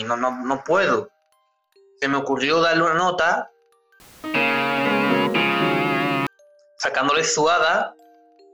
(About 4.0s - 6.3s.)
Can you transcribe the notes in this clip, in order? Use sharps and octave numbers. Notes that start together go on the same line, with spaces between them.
D#4
C#3 A#3 C#4
C#4
G#3 B3
F#3 A#3
C#3 F3 G#3
D#3 F#3